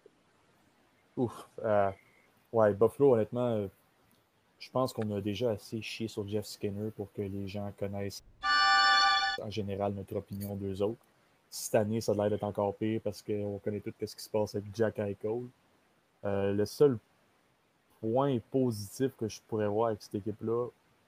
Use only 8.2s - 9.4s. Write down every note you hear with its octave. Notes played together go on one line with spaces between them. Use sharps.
G5 D6 F#6 A6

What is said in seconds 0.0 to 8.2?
Ouf. ouais, Buffalo, honnêtement, je pense qu'on a déjà assez chié sur Jeff Skinner pour que les gens connaissent